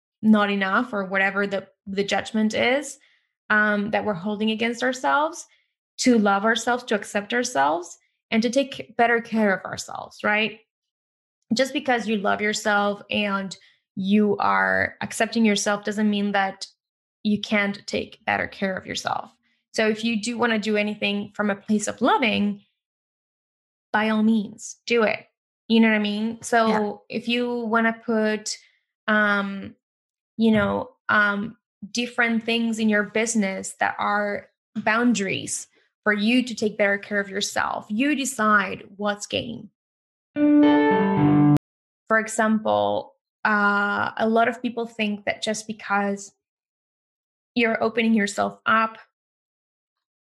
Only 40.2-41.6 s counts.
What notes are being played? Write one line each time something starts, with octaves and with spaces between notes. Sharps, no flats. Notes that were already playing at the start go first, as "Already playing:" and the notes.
D4
A4
G3
D3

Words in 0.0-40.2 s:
not enough or whatever the, the judgment is um, that we're holding against ourselves, to love ourselves, to accept ourselves, and to take better care of ourselves, right? Just because you love yourself and you are accepting yourself doesn't mean that you can't take better care of yourself. So if you do want to do anything from a place of loving, by all means, do it. You know what I mean? So yeah. if you want to put um you know, um different things in your business that are boundaries for you to take better care of yourself. You decide what's game.